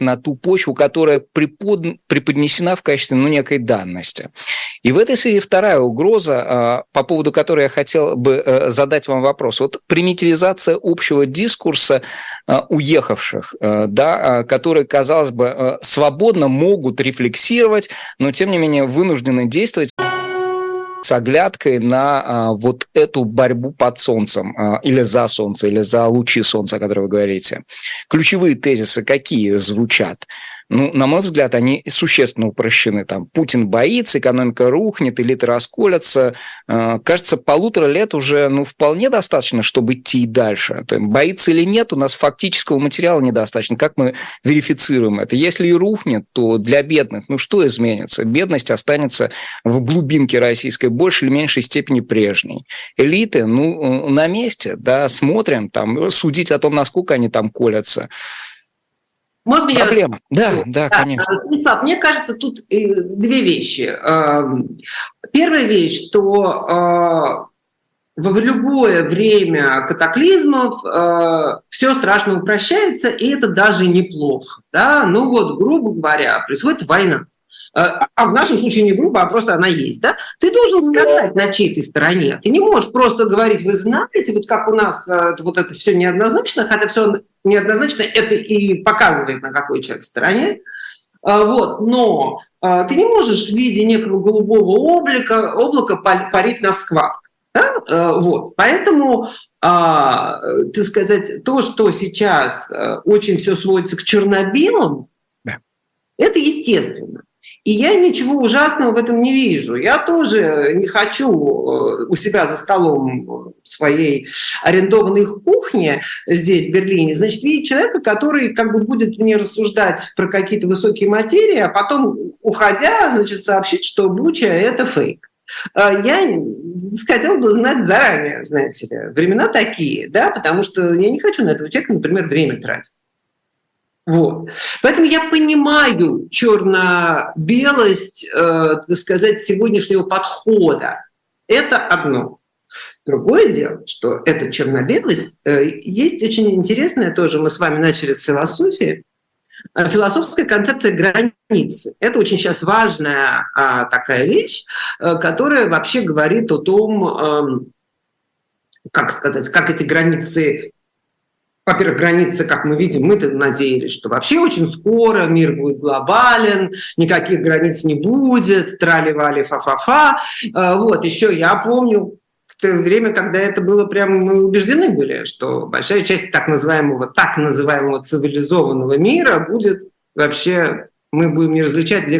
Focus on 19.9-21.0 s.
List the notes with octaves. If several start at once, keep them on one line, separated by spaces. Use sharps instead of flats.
F#4 F#5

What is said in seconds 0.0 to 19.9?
на ту почву, которая преподнесена в качестве ну, некой данности. И в этой связи вторая угроза, а, по поводу которой я хотел бы э, задать вам вопрос. Вот примитивизация общего дискурса а, уехавших, э, да, а, которые, казалось бы, э, свободно могут рефлексировать, но тем не менее вынуждены действовать